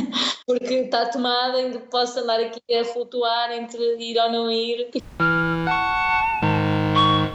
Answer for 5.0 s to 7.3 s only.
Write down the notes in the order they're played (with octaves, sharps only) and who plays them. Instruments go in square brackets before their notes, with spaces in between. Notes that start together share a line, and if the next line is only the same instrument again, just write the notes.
[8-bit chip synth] E3 [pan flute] F6
[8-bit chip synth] F#5 C#6 [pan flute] A5
[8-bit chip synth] G#2 D#3
[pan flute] C#6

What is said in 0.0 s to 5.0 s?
porque está tomada, ainda posso andar aqui a flutuar entre ir ou não ir, e